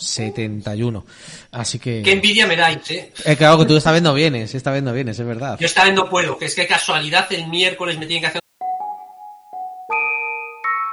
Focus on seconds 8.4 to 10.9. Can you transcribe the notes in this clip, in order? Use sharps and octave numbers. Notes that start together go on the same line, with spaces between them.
F#5
G#5
F#5
A#4 A5 D#6 D7 D#7
C#6 E6 A#6 C#7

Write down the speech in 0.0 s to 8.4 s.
71. Así que... Qué envidia me dais, ¿eh? Eh, claro que tú esta vez no vienes, esta vez no vienes, es verdad. Yo esta vez no puedo, que es que casualidad el miércoles me tienen que hacer